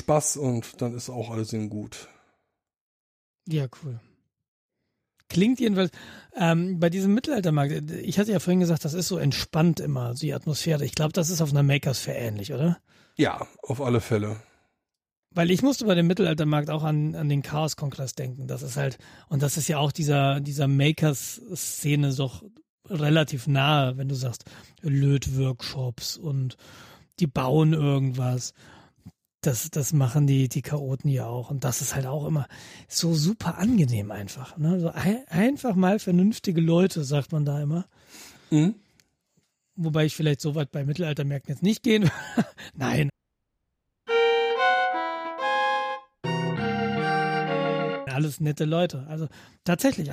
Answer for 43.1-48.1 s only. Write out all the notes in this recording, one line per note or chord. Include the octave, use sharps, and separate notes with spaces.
A#4 G5
C5 F#5
E4
C5 G#5
C3 E3 F#4 A#5
C#2 G#2 A#3 A#4 F5 G5
D#3 F#3 G3 G5 D6
C#4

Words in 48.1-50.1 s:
alles nette Leute. Also tatsächlich,